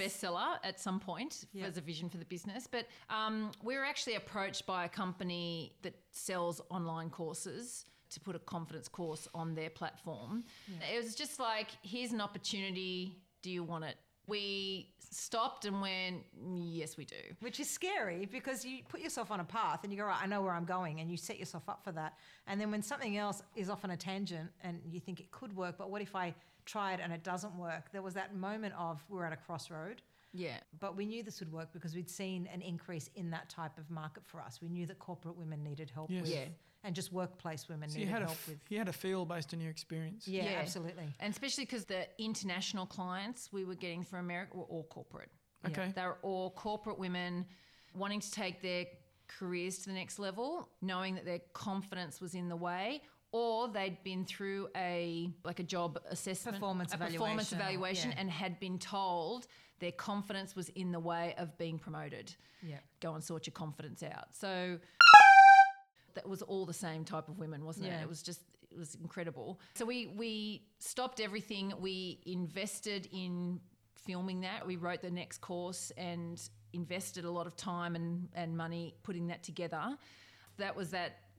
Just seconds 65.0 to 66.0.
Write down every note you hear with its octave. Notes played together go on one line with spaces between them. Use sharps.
F6
E6
G#5
G5